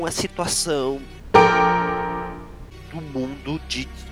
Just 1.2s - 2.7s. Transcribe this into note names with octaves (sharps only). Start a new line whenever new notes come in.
A#1 A4 A#4 G5 D6 D7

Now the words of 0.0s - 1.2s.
a situação